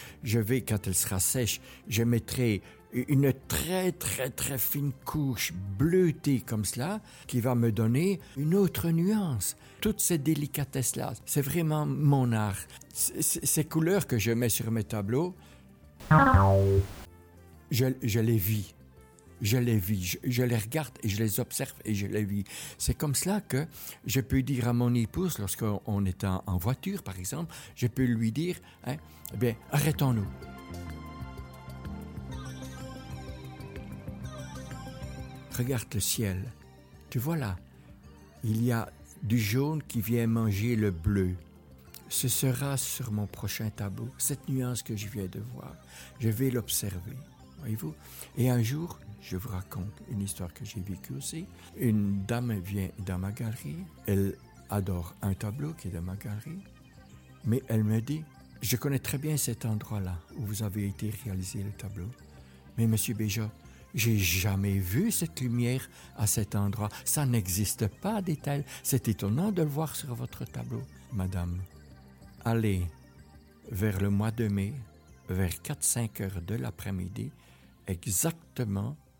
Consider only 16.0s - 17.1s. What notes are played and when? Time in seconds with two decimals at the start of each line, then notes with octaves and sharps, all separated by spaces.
16.11 D#3
16.18 C#4
16.26 C4
16.34 G2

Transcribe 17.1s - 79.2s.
je, les vis. Je les vis, je, les regarde et je les observe et je les vis. C'est comme cela que je peux dire à mon épouse, lorsqu'on est en, voiture par exemple, je peux lui dire, hein, eh bien, arrêtons-nous. Regarde le ciel. Tu vois là, il y a du jaune qui vient manger le bleu. Ce sera sur mon prochain tableau, cette nuance que je viens de voir. Je vais l'observer, voyez-vous. Et un jour, je vous raconte une histoire que j'ai vécue aussi. Une dame vient dans ma galerie. Elle adore un tableau qui est dans ma galerie. Mais elle me dit, je connais très bien cet endroit-là où vous avez été réalisé le tableau. Mais monsieur Béja, j'ai jamais vu cette lumière à cet endroit. Ça n'existe pas, dit-elle. C'est étonnant de le voir sur votre tableau. Madame, allez vers le mois de mai, vers 4-5 heures de l'après-midi, exactement